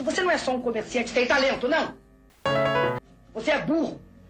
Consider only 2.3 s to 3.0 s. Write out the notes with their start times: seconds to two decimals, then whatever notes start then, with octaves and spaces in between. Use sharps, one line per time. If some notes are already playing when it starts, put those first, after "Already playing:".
2.46 C#3 A3 C#4 C#5
2.55 E5
2.65 C#5
2.75 B4
2.83 B2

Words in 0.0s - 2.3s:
Você não é só um comerciante, tem talento, não.